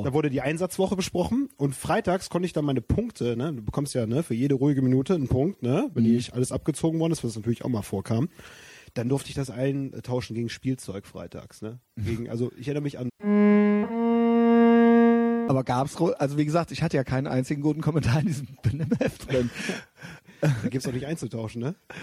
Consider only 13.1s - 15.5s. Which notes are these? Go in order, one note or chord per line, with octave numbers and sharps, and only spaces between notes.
G#3
A#3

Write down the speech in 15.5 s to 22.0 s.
Aber gab's, also wie gesagt, ich hatte ja keinen einzigen guten Kommentar in diesem Benimmheft drin. da gibt's doch nicht einzutauschen, ne?